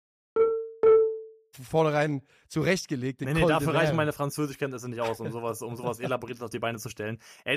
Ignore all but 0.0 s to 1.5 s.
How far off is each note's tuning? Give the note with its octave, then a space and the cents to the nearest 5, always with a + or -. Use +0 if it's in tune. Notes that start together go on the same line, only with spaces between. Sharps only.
A4 +40
A4 +10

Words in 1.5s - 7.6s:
vornherein zurechtgelegt. Nee, nee, Col dafür reichen meine Französischkenntnisse nicht aus, um sowas, um sowas elaboriertes auf die Beine zu stellen. Ey,